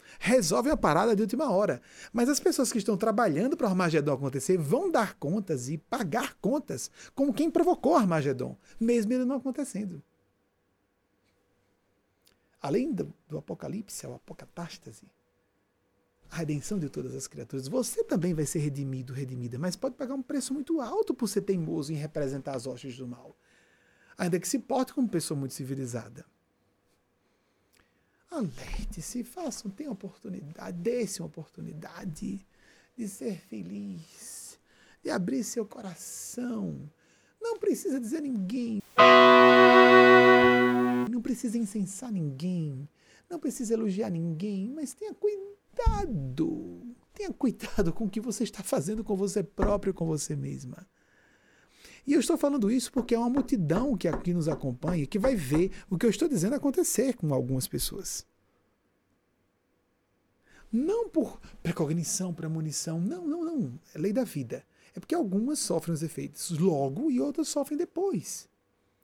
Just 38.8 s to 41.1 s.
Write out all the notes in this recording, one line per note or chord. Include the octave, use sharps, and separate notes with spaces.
B2 F#4 B4 E5 C6 D#6